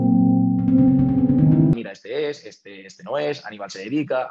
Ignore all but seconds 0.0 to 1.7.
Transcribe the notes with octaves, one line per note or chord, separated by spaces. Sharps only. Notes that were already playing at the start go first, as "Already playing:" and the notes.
Already playing: A#2 F#3 A#3 C4
B3
C4
C#3 C#4
C4
C#3 C#4
B3
C4
C#3 C#4
D#3 G#3 B3 D#4
E3 E4